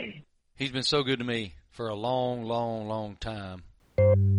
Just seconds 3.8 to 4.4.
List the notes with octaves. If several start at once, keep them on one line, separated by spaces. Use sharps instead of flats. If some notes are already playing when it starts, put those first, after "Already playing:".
G2 C5